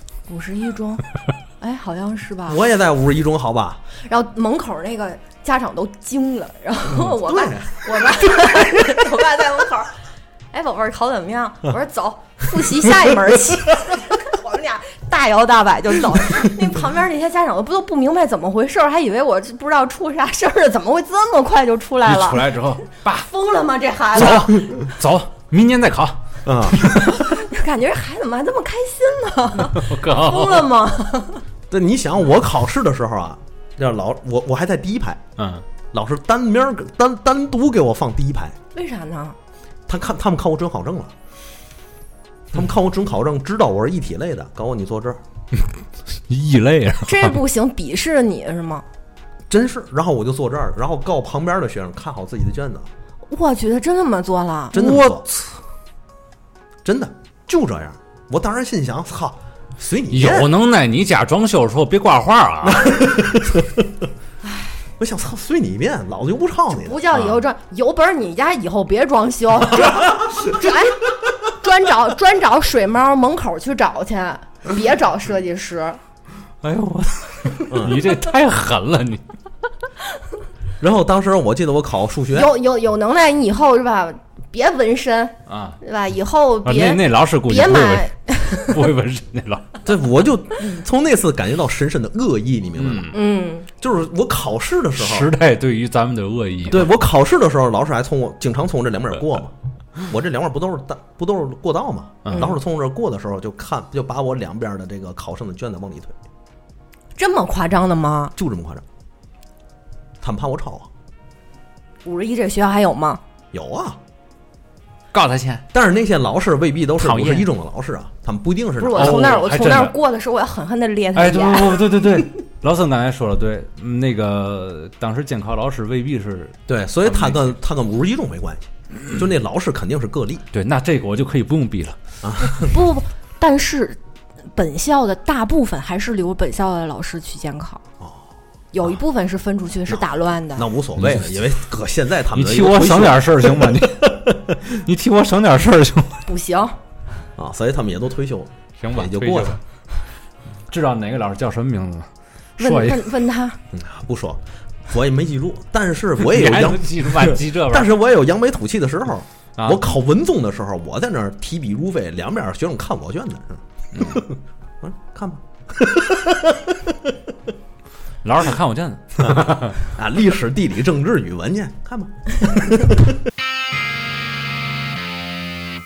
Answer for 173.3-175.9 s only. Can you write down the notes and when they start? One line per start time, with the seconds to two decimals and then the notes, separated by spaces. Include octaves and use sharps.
173.39 C4 E6 D7 F#7
173.72 C#2 A#3 D#6 C7 D#7
174.96 F2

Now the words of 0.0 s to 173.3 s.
五十一中，哎，好像是吧？我也在五十一中，好吧？然后门口那个家长都惊了，然后我爸，对我爸，我爸在门口，哎，宝贝儿考怎么样？我说走，复习下一门去。我们俩大摇大摆就走，那旁边那些家长都不都不明白怎么回事儿，还以为我这不知道出啥事儿了，怎么会这么快就出来了出？来之后， 爸疯了吗？这孩子走走，明年再考。嗯，感觉这孩子怎么还这么开心呢？疯，了吗？对，你想我考试的时候啊，要老我我还在第一排，嗯，老师单名单单独给我放第一排，为啥呢？他看他们看我准考证了，他们看我准考证，知道我是一体类的，告诉我你坐这儿，异类啊，这不行，鄙视你是吗？真是，然后我就坐这儿，然后告旁边的学生看好自己的卷子，我去，他真这么做了？真的做，真的就这样。我当时心想，操，随你便有能耐你家装修的时候别挂画啊！我想操，随你便，老子又不唱你的。不叫以后装，有本事你家以后别装修，这这哎专找专找水猫门口去找去，别找设计师。哎呦我， 你这太狠了你！然后当时我记得我考数学，有有有能耐，你以后是吧？别纹身，啊，对吧？以后啊别、那那老师估计别不会买纹，不会纹身那老， 对我就从那次感觉到深深的恶意，你明白吗？嗯，就是我考试的时候，时代对于咱们的恶意。对我考试的时候，老师还从我经常从我这两边过嘛。我这两边不都是大不都是过道嘛？嗯老师从我这过的时候，就看就把我两边的这个考生的卷子往里推，这么夸张的吗？就这么夸张。他们怕我抄啊，五十一这学校还有吗？有啊。告他去，但是那些老师未必都是讨厌五十一中的老师啊，他们不一定是不是。我从那儿，哦我从那儿的过的时候，我要狠狠的咧他哎，一眼。对对对对对，老孙刚才说的对，嗯那个当时监考老师未必是对，所以他跟他跟五十一中没关系，就那老师肯定是个例。对，那这个我就可以不用逼了啊。不不不，但是本校的大部分还是留本校的老师去监考。哦有一部分是分出去，是打乱的。那无所谓了，因为搁现在他们 你替我省点事儿行吗？你你替我省点事儿行吗？不行，啊，所以他们也都退休了，行吧，也就过去。知道哪个老师叫什么名字吗？问问问他，嗯，不说，我也没记住，但是我也 有扬，记住吧？记这玩意儿但是我也有扬眉吐气的时候。啊我考文综的时候，我在那儿提笔如飞，两边学生看我卷子，嗯， 看吧，老师他看我卷子，啊，历史、地理、政治、语文去看吧，太简